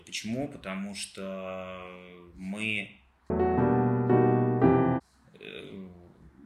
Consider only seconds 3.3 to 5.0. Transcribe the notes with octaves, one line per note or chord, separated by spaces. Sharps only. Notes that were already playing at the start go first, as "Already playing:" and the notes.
Already playing: E2 F#3 A3
F#4
B2 G3 A#3 D4
B2 G3 A#3 D#4 F#4
F2 C3 E3 G4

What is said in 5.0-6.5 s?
э,